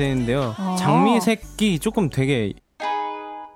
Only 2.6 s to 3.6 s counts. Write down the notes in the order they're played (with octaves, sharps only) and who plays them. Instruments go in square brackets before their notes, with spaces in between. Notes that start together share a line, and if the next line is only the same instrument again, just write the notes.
[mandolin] D#4 G#4 B4